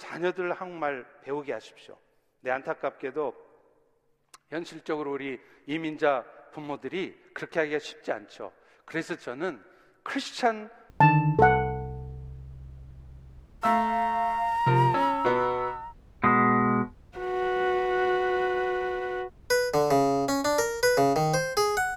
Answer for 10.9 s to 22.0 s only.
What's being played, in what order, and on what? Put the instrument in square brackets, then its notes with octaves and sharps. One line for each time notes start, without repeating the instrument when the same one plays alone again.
[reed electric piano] D3 D#3 [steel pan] A5
[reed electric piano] C2 [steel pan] A4 F#5
[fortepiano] A3 E6 [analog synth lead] F5 [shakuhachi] A#5
[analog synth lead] C3 [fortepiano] F3 A#4
[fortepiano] C#4 [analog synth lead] E6
[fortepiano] B2 B3
[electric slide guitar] B2 G#3
[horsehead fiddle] F#4 B4
[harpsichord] B4
D3
C#3
C#4
D4
A#4
B4
C#3
D#3
C5
G#4
F#5